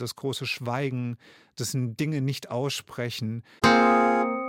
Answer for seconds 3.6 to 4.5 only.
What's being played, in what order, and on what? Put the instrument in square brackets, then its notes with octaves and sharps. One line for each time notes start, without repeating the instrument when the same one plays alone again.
[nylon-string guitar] A#3 [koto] C4 [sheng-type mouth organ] F4 G#4 [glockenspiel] D#6 C#7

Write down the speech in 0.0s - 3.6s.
das große Schweigen, das Dinge nicht aussprechen,